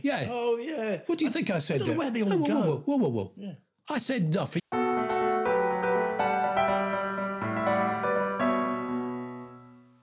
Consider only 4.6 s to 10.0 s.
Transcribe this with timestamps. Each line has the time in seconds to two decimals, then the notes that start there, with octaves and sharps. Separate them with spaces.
4.72 B2 F#4 A4
4.97 A3
5.09 F#4 A4
5.21 A3
5.45 F#3 G4 B4
5.71 F#3
5.82 G4 B4
5.95 A3
6.19 G3 F#5 A5
6.44 G3
6.57 E5 G5
6.68 G3
6.93 G3
7.18 G3
7.41 A2
7.57 E5
7.66 G3 D5 F#5
7.91 G3
8.03 B4 D5
8.16 G3
8.39 B2 C#5 E5
8.65 B2
8.88 B2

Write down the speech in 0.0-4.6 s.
Yeah. Oh, yeah. What do you think I said don't know where they all whoa, whoa, go. Whoa, whoa, whoa, whoa. I said Duffy.